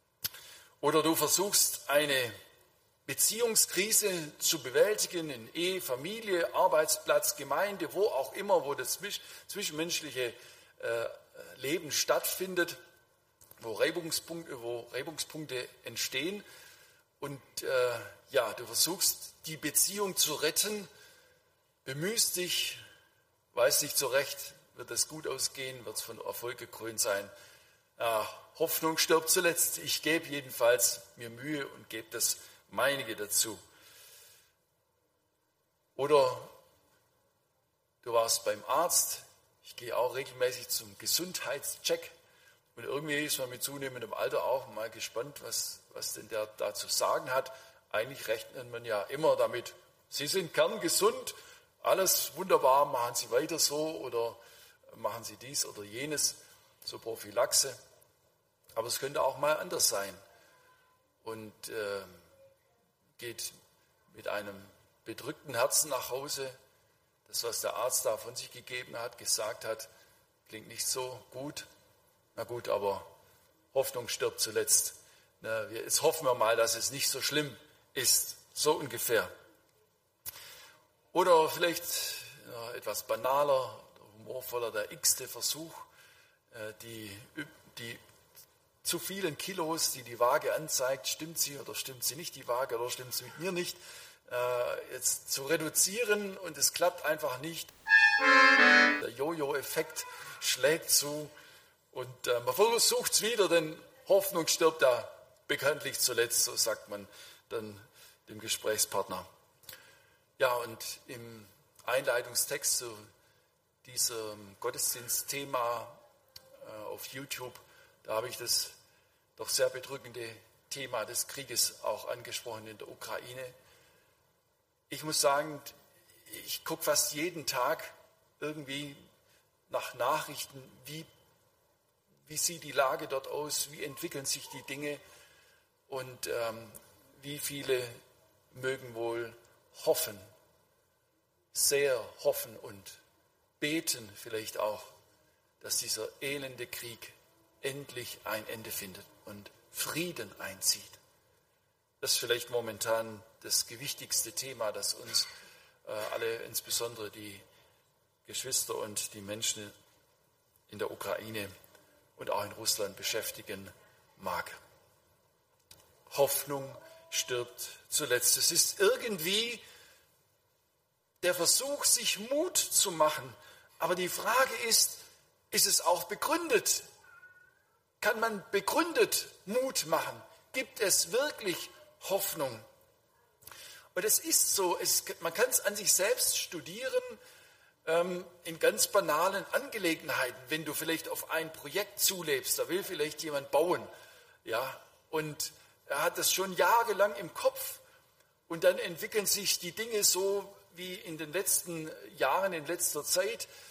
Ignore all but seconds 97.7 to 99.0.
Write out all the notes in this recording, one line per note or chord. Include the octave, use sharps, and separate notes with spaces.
G#5 A5
C4 C#4 A4 C5
G#3 B3 D4 A4 C#5 D#5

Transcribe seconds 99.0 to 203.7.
Der Jojo-Effekt schlägt zu und äh, man versucht es wieder, denn Hoffnung stirbt da bekanntlich zuletzt, so sagt man dann dem Gesprächspartner. Ja, und im Einleitungstext zu diesem Gottesdienstthema äh, auf YouTube, da habe ich das doch sehr bedrückende Thema des Krieges auch angesprochen in der Ukraine. Ich muss sagen, ich gucke fast jeden Tag irgendwie nach Nachrichten, wie, wie sieht die Lage dort aus, wie entwickeln sich die Dinge und ähm, wie viele mögen wohl hoffen sehr hoffen und beten vielleicht auch, dass dieser elende Krieg endlich ein Ende findet und Frieden einzieht. Das ist vielleicht momentan das gewichtigste Thema, das uns äh, alle, insbesondere die Geschwister und die Menschen in der Ukraine und auch in Russland beschäftigen mag. Hoffnung stirbt zuletzt. Es ist irgendwie der Versuch, sich Mut zu machen. Aber die Frage ist, ist es auch begründet? Kann man begründet Mut machen? Gibt es wirklich Hoffnung? Und es ist so, es, man kann es an sich selbst studieren ähm, in ganz banalen Angelegenheiten. Wenn du vielleicht auf ein Projekt zulebst, da will vielleicht jemand bauen, ja, und er hat das schon jahrelang im Kopf und dann entwickeln sich die Dinge so wie in den letzten Jahren, in letzter Zeit,